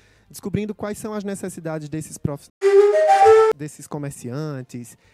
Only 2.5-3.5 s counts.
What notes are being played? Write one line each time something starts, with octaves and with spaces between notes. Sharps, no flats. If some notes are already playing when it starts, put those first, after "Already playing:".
G4
G#4
D#5
G5
A4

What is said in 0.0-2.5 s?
descobrindo quais são as necessidades desses, prof...